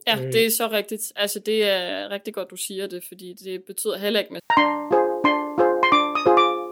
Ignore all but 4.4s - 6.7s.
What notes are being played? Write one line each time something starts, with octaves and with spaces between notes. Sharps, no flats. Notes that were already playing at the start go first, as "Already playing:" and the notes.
A#5
D4 C6
F4 G#4 C5
D4 C6
F4 G#4 C5
C6
D4 D6
D#6
F4 G#4 C5
D6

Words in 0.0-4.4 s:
Ja, Øh, det er så rigtigt. Altså, det er rigtig godt, du siger det, fordi det betyder heller ikke, at man